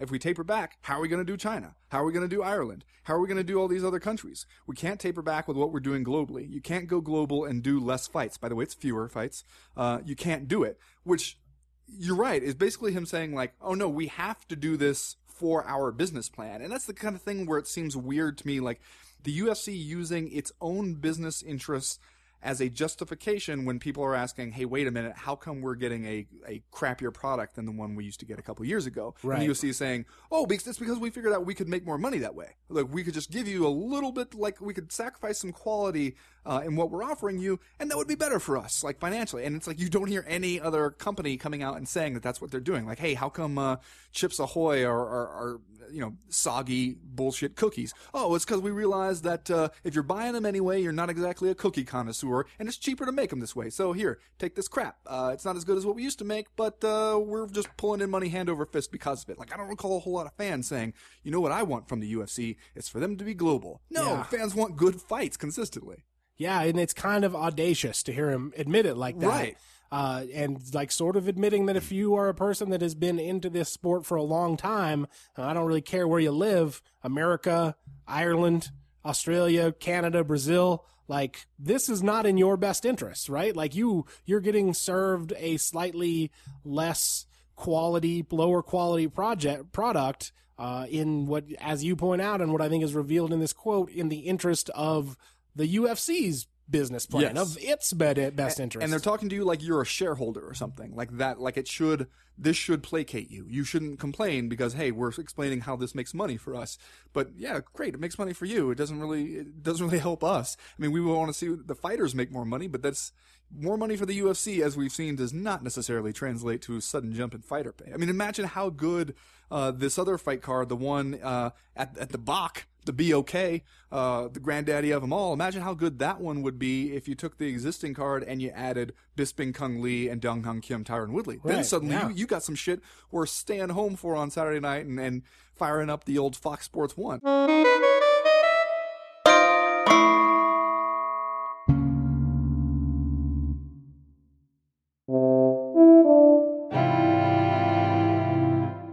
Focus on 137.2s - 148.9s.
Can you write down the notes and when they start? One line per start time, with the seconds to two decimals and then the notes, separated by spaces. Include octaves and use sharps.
137.23 C#4
137.47 D#4
137.64 B4
137.82 C#5
138.01 D5
138.25 D#5
138.43 E5
139.26 D#4 F4 C5 D#6 A#6 D7
139.86 A3 E4 B5 C#6 C7
141.68 D2 C#3 A#3 C#4
145.09 C3
145.75 E4
146.05 D4
146.71 G#2 C3 E3 G3 E4 F4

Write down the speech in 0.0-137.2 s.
If we taper back, how are we going to do China? How are we going to do Ireland? How are we going to do all these other countries? We can't taper back with what we're doing globally. You can't go global and do less fights. By the way, it's fewer fights. Uh, you can't do it, which you're right. It's basically him saying like, "Oh no, we have to do this for our business plan," and that's the kind of thing where it seems weird to me, like the UFC using its own business interests as a justification when people are asking, "Hey, wait a minute, how come we're getting a a crappier product than the one we used to get a couple years ago?" Right. And the UFC is saying, "Oh, because it's because we figured out we could make more money that way. Like we could just give you a little bit, like we could sacrifice some quality uh, in what we're offering you, and that would be better for us, like financially." And it's like you don't hear any other company coming out and saying that that's what they're doing. Like, hey, how come uh, Chips Ahoy are, are, are you know soggy bullshit cookies? Oh, it's because we realized that uh, if you're buying them anyway, you're not exactly a cookie connoisseur, and it's cheaper to make them this way. So here, take this crap. Uh, it's not as good as what we used to make, but uh, we're just pulling in money hand over fist because of it. Like I don't recall a whole lot of fans saying, you know what I want from the UFC? It's for them to be global. No, Yeah. fans want good fights consistently. Yeah, and it's kind of audacious to hear him admit it like that. Right. Uh, and like sort of admitting that if you are a person that has been into this sport for a long time, uh, I don't really care where you live, America, Ireland, Australia, Canada, Brazil, like this is not in your best interest, right? Like you, you're getting served a slightly less quality, lower quality project, product, uh, in what, as you point out, and what I think is revealed in this quote, in the interest of the UFC's business plan, Yes. of its be- best interest. And they're talking to you like you're a shareholder or something like that. Like it should, this should placate you. You shouldn't complain because, hey, we're explaining how this makes money for us. But yeah, great. It makes money for you. It doesn't really, it doesn't really help us. I mean, we want to see the fighters make more money, but that's more money for the UFC as we've seen does not necessarily translate to a sudden jump in fighter pay. I mean, imagine how good, uh, this other fight card, the one, uh, at, at the Bach, the BOK, uh, the granddaddy of them all. Imagine how good that one would be if you took the existing card and you added Bisping Cung Le and Dong Hyun Kim, Tyron Woodley. then suddenly yeah. you, you got some shit we're staying home for on Saturday night and, and firing up the old Fox Sports One.